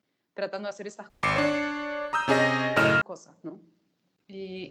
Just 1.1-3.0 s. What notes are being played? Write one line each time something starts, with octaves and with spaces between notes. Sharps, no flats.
G#1 D6 C7 C#7 E7
D4 C#5
A#5 D#6 E6 G6
C3 C#4 G#4 D#5 A#6
F#2 A2 C#3 D#5 F6 E7